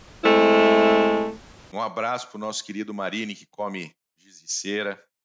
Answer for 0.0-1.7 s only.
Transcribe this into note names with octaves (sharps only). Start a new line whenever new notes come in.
G#3 A3 C4 E4